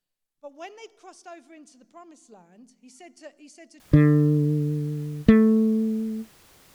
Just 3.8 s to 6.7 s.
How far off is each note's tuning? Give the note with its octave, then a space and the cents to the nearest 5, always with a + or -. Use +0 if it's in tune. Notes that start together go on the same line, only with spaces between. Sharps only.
D3 +25
A3 +0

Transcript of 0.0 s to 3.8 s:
But when they'd crossed over into the promised land, he said to, he said to